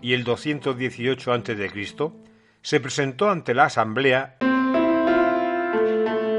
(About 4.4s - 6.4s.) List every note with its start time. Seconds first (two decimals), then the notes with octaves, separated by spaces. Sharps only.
4.41 C4
4.74 E4
5.07 F4
5.73 A3
6.06 A3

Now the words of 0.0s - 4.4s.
y el 218 a.C., se presentó ante la Asamblea